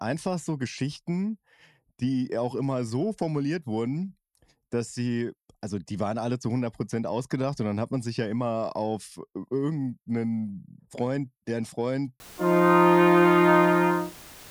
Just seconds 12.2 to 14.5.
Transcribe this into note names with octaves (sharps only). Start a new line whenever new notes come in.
F3 D#4 F4